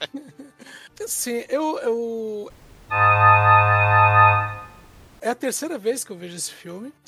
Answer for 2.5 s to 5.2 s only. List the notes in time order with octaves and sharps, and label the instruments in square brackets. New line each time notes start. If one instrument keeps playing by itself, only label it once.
[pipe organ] G#2 A5 D#6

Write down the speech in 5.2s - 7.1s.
É a terceira vez que eu vejo esse filme.